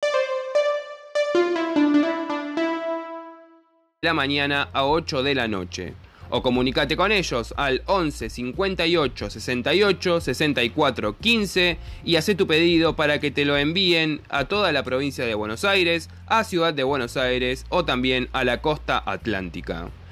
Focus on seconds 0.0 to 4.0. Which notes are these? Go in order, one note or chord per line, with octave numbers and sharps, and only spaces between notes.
D5
C5
D5
D5
F4
E4
D4
D4
E4
D4
E4